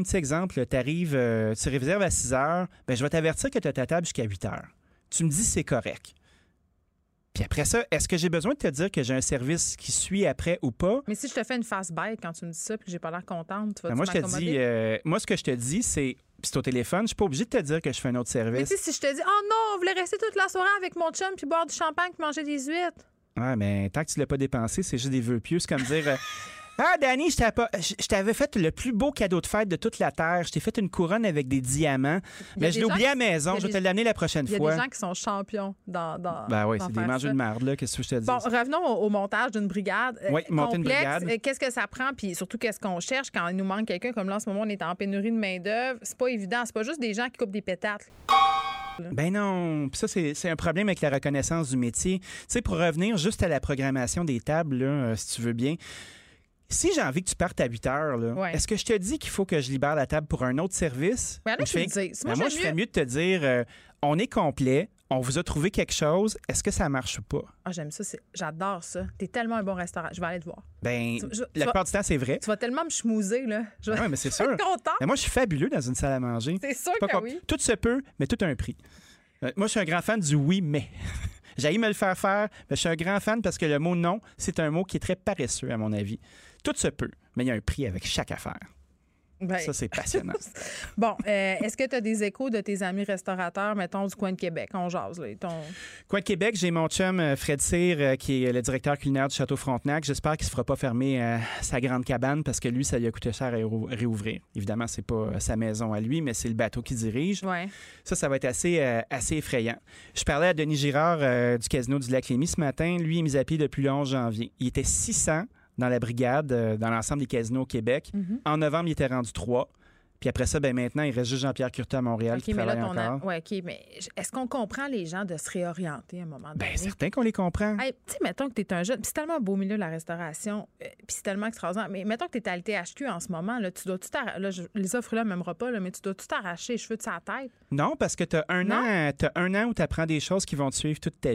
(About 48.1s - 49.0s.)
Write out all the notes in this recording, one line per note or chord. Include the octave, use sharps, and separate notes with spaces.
G5 C#6 D#6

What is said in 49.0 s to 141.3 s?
Là. Ben non, Puis ça c'est c'est un problème avec la reconnaissance du métier. Tu sais, pour revenir juste à la programmation des tables, là, euh, si tu veux bien. Si j'ai envie que tu partes à 8 heures, là, Ouais. est-ce que je te dis qu'il faut que je libère la table pour un autre service? Ou je fais- le dis. Moi, Ben, moi, je ferais mieux- de te dire, euh, on est complet, on vous a trouvé quelque chose, est-ce que ça marche ou pas? Ah, j'aime ça. c'est- J'adore ça. T'es tellement un bon restaurant. Je vais aller te voir. Ben, Tu- je- la plupart du temps, c'est vrai. Tu vas tellement me schmouser, là. Je vais Oui, mais c'est sûr. content. Mais moi, je suis fabuleux dans une salle à manger. C'est sûr que oui. Tout se peut, mais tout a un prix. Euh, Moi, je suis un grand fan du oui, mais. J'ai me le faire faire, mais je suis un grand fan parce que le mot non, c'est un mot qui est très paresseux, à mon avis. Tout se peut, mais il y a un prix avec chaque affaire. Ben, Ça, c'est passionnant. Bon, euh, est-ce que tu as des échos de tes amis restaurateurs, mettons, du coin de Québec? On jase, là. Ton... Coin de Québec, j'ai mon chum euh, Fred Cyr, euh, qui est le directeur culinaire du Château Frontenac. J'espère qu'il se fera pas fermer euh, sa grande cabane parce que lui, ça lui a coûté cher à réouvrir. Évidemment, c'est pas sa maison à lui, mais c'est le bateau qui dirige. Ouais. Ça, ça va être assez, euh, assez effrayant. Je parlais à Denis Girard du Casino du Lac-Lémy ce matin. Lui, il est mis à pied depuis le 11 janvier. Il était 600 dans la brigade, euh, dans l'ensemble des casinos au Québec. Mhm. En novembre, il était rendu 3. Puis après ça, ben maintenant, il reste juste Jean-Pierre Curtin à Montréal OK, qui mais là, a- encore. ouais, OK, mais est-ce qu'on comprend les gens de se réorienter à un moment donné? Ben, certain qu'on les comprend. Hey, tu sais, mettons que tu es un jeune, puis c'est tellement beau milieu, la restauration, euh, puis c'est tellement extraordinaire. Mais mettons que tu es à l'THQ en ce moment, là, tu dois tout t'arracher. Là, je- les offres là, m'aimeront pas, là, mais tu dois tout t'arracher les cheveux de sa tête. Non, parce que tu as un Non? an, t'as un an où tu apprends des choses qui vont te suivre toute ta